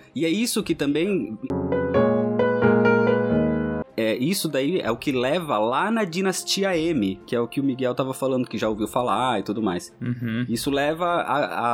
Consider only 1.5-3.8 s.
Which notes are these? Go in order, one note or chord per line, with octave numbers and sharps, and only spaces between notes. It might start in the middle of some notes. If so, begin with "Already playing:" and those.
Already playing: F2 C#3 F#3
B4
A#2 G#3 C#5
B4
A#2 G#3 A#4
A#4
B4
D#2 D#3 G#3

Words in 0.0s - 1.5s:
E é isso que também.